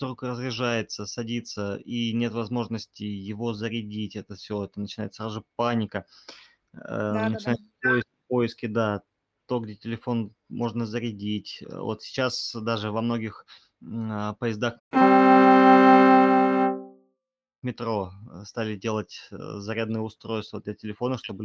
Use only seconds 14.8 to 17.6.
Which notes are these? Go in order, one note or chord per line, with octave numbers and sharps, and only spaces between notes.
G3 C4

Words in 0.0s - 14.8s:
вдруг разряжается, садится, и нет возможности его зарядить, это все, это начинает сразу же паника, э, да, начинают да, да. Поиск, поиски, да, то, где телефон можно зарядить. Вот сейчас даже во многих поездах